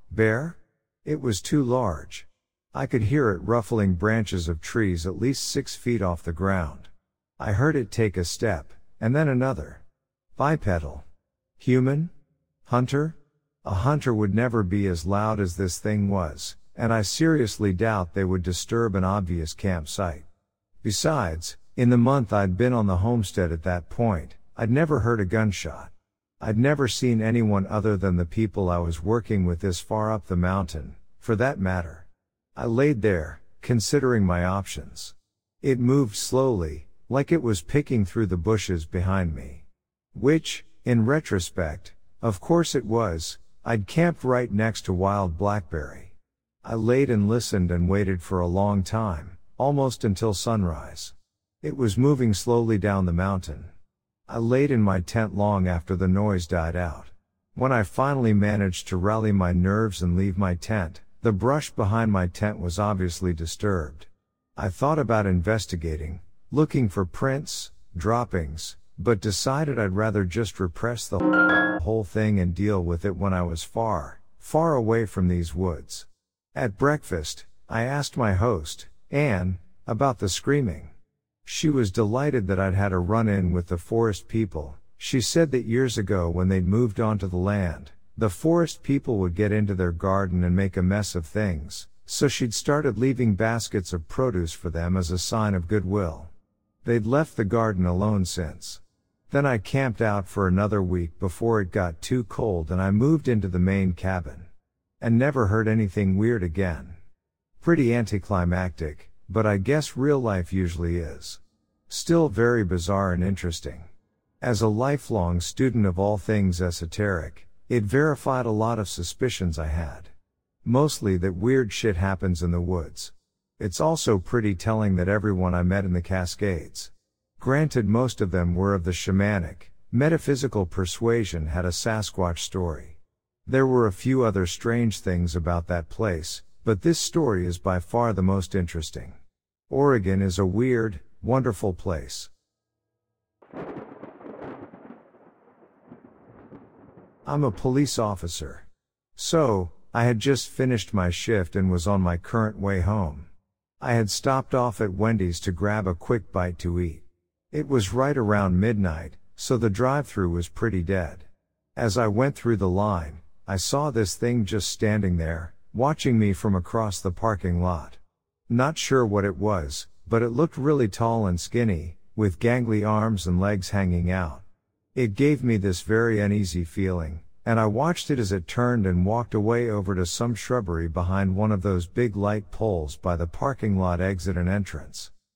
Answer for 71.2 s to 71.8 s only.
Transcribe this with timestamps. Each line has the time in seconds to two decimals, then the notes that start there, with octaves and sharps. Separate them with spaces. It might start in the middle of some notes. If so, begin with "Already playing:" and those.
Already playing: D#3 F#3 C4
71.33 F6
71.49 G#6